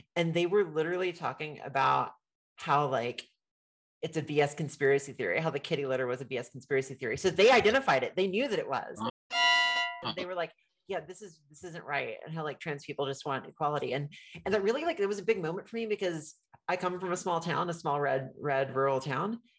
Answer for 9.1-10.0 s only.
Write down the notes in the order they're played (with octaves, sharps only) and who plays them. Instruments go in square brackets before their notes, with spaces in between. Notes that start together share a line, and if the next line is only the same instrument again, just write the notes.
[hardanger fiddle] F5 B5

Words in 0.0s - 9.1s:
and they were literally talking about how like it's a BS conspiracy theory, how the kitty litter was a BS conspiracy theory. So they identified it. They knew that it was.